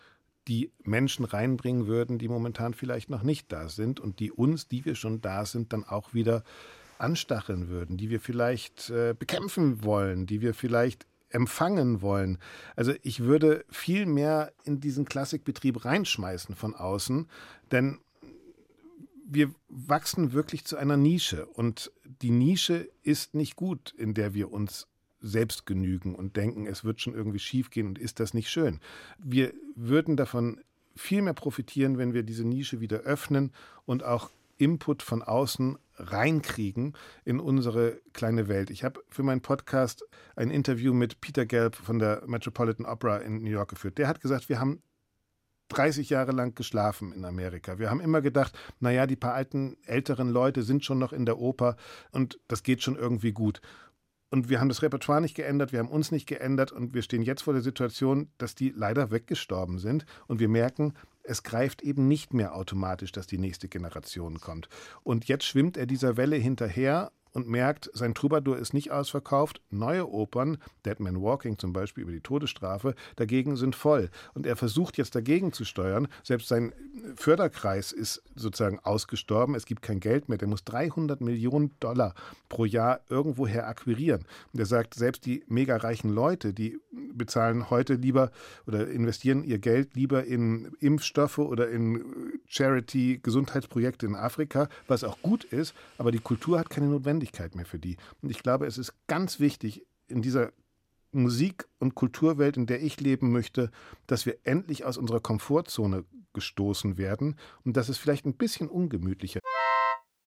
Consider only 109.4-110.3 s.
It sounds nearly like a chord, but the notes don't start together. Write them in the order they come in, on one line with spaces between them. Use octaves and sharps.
C5 C6 E5 A#5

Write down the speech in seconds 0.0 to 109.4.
die Menschen reinbringen würden, die momentan vielleicht noch nicht da sind und die uns, die wir schon da sind, dann auch wieder anstacheln würden, die wir vielleicht äh, bekämpfen wollen, die wir vielleicht empfangen wollen. Also ich würde viel mehr in diesen Klassikbetrieb reinschmeißen von außen, denn wir wachsen wirklich zu einer Nische und die Nische ist nicht gut, in der wir uns selbst genügen und denken, es wird schon irgendwie schiefgehen und ist das nicht schön. Wir würden davon viel mehr profitieren, wenn wir diese Nische wieder öffnen und auch Input von außen reinkriegen in unsere kleine Welt. Ich habe für meinen Podcast ein Interview mit Peter Gelb von der Metropolitan Opera in New York geführt. Der hat gesagt, wir haben 30 Jahre lang geschlafen in Amerika. Wir haben immer gedacht, naja, die paar alten, älteren Leute sind schon noch in der Oper und das geht schon irgendwie gut. Und wir haben das Repertoire nicht geändert, wir haben uns nicht geändert und wir stehen jetzt vor der Situation, dass die leider weggestorben sind und wir merken, es greift eben nicht mehr automatisch, dass die nächste Generation kommt. Und jetzt schwimmt er dieser Welle hinterher und merkt, sein Troubadour ist nicht ausverkauft. Neue Opern, Dead Man Walking zum Beispiel über die Todesstrafe, dagegen sind voll. Und er versucht jetzt dagegen zu steuern. Selbst sein Förderkreis ist sozusagen ausgestorben. Es gibt kein Geld mehr. Der muss 300 Millionen Dollar pro Jahr irgendwoher akquirieren. Und er sagt, selbst die mega reichen Leute, die bezahlen heute lieber oder investieren ihr Geld lieber in Impfstoffe oder in Charity-Gesundheitsprojekte in Afrika, was auch gut ist, aber die Kultur hat keine Notwendigkeit mehr für die. Und ich glaube, es ist ganz wichtig in dieser Musik- und Kulturwelt, in der ich leben möchte, dass wir endlich aus unserer Komfortzone gestoßen werden und dass es vielleicht ein bisschen ungemütlicher